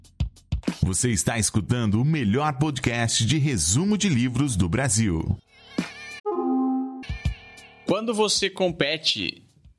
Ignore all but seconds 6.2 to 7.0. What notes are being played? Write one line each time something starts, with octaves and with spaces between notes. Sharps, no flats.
G#4
F4
C4